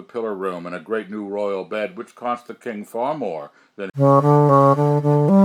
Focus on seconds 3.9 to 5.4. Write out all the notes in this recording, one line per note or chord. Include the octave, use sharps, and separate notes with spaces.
C#3
D3
C#3
D3
D3
G3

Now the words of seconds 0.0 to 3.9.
pillar room and a great new royal bed, which cost the king far more than